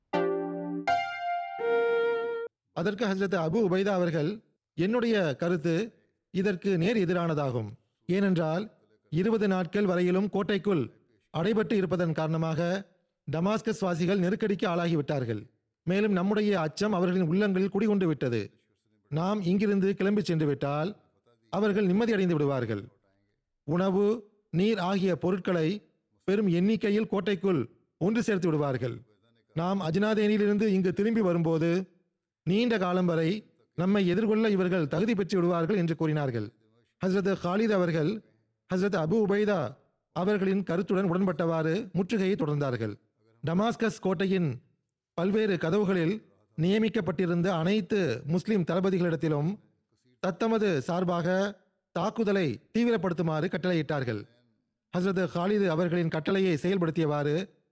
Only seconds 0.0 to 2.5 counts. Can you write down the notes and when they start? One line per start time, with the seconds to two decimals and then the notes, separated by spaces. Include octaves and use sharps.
0.13 F3 D4 G4
0.87 F5 G5
1.61 A#4